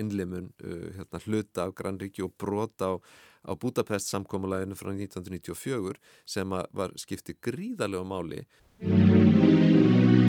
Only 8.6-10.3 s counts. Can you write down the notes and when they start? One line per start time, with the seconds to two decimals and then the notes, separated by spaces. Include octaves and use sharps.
8.78 G2 D#3 F#3 A3
9.24 E3 G#3 C4 D#4 G4
9.69 A#2 F#3 B3 D#4 F#4